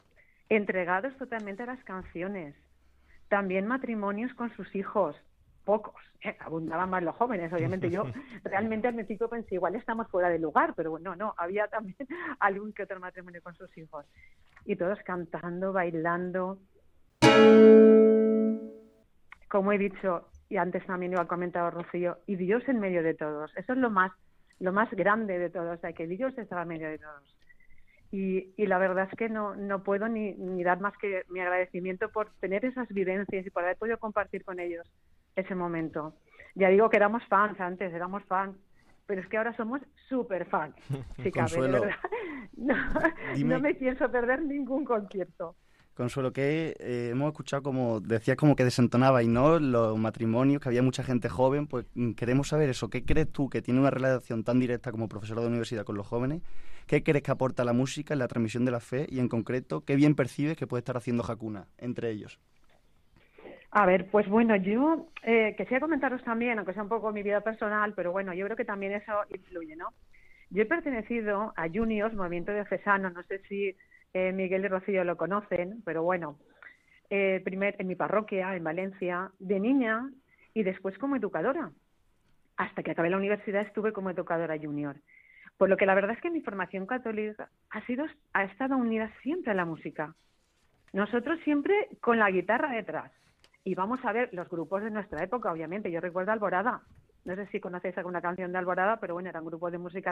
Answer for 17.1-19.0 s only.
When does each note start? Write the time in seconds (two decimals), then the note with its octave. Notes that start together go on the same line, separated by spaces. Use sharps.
17.22 A3 C#4 D#4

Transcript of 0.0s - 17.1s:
Entregados totalmente a las canciones. También matrimonios con sus hijos. Pocos. ¿eh? Abundaban más los jóvenes, obviamente. Yo realmente al principio pensé, igual estamos fuera de lugar, pero bueno, no, había también algún que otro matrimonio con sus hijos. Y todos cantando, bailando.